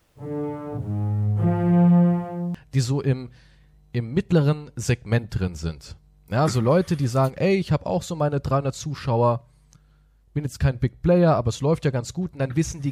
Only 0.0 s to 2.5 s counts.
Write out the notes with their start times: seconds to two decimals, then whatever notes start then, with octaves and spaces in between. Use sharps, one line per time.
0.21 D3
0.79 G#2
1.40 F3